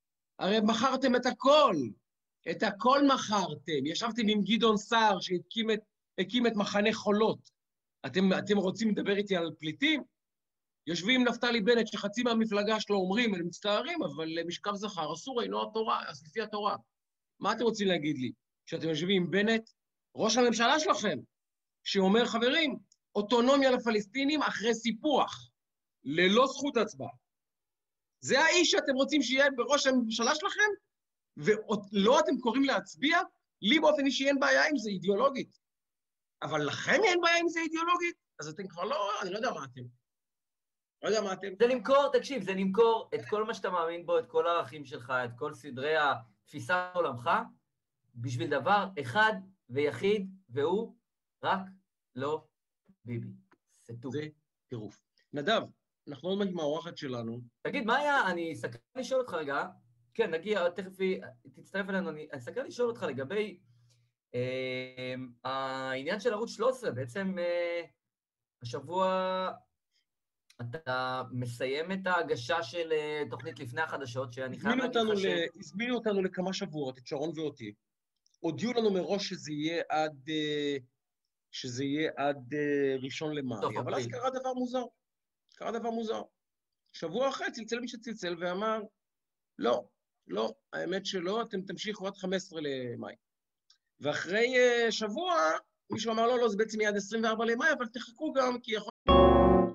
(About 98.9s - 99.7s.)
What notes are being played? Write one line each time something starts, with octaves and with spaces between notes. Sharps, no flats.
C#2 A#2 F#3 C4 C#5